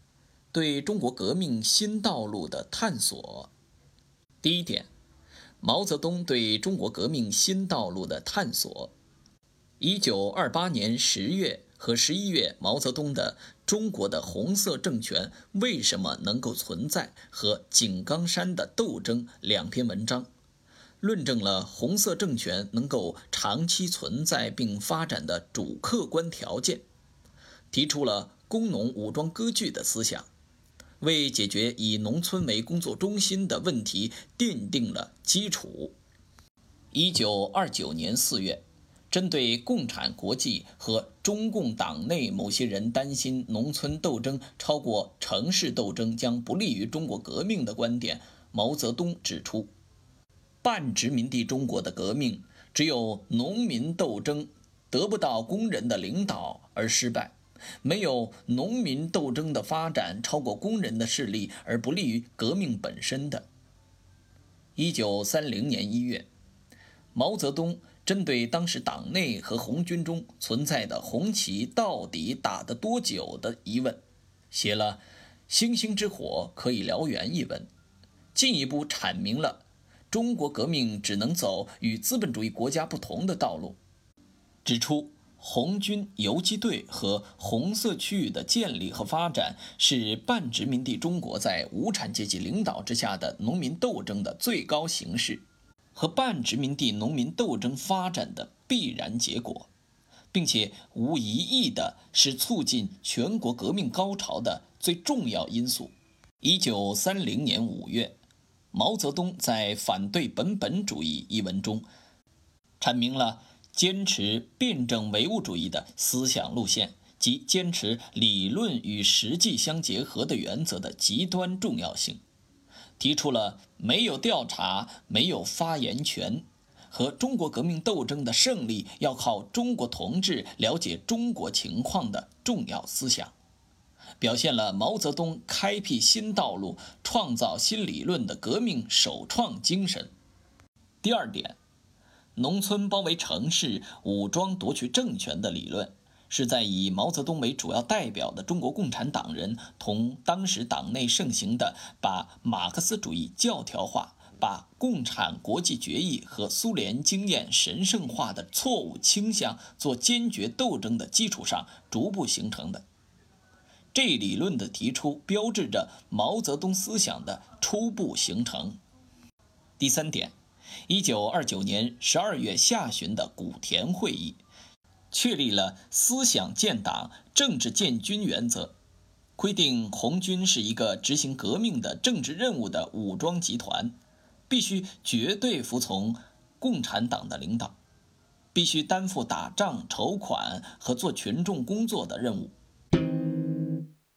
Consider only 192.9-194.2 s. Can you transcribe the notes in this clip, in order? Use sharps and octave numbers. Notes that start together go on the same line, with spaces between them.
D#3 E3 C4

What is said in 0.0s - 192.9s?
对中国革命新道路的探索。第一点，毛泽东对中国革命新道路的探索。一九二八年十月和十一月，毛泽东的《中国的红色政权为什么能够存在》和《井冈山的斗争》两篇文章。论证了红色政权能够长期存在并发展的主客观条件，提出了工农武装割据的思想，为解决以农村为工作中心的问题奠定了基础。一九二九年四月，针对共产国际和中共党内某些人担心农村斗争超过城市斗争将不利于中国革命的观点，毛泽东指出。半殖民地中国的革命，只有农民斗争得不到工人的领导而失败，没有农民斗争的发展超过工人的势力而不利于革命本身的。一九三零年一月，毛泽东针对当时党内和红军中存在的红旗到底打得多久的疑问，写了《星星之火可以燎原》一文，进一步阐明了。中国革命只能走与资本主义国家不同的道路，指出红军游击队和红色区域的建立和发展是半殖民地中国在无产阶级领导之下的农民斗争的最高形式，和半殖民地农民斗争发展的必然结果，并且无疑义的是促进全国革命高潮的最重要因素。一九三零年五月。毛泽东在《反对本本主义》一文中，阐明了坚持辩证唯物主义的思想路线及坚持理论与实际相结合的原则的极端重要性，提出了没有调查、没有发言权和中国革命斗争的胜利要靠中国同志了解中国情况的重要思想。表现了毛泽东开辟新道路、创造新理论的革命首创精神。第二点，农村包围城市、武装夺取政权的理论，是在以毛泽东为主要代表的中国共产党人同当时党内盛行的把马克思主义教条化、把共产国际决议和苏联经验神圣化的错误倾向做坚决斗争的基础上逐步形成的。这一理论的提出，标志着毛泽东思想的初步形成。第三点，一九二九年十二月下旬的古田会议，确立了思想建党、政治建军原则，规定红军是一个执行革命的政治任务的武装集团，必须绝对服从共产党的领导，必须担负打仗、筹款和做群众工作的任务。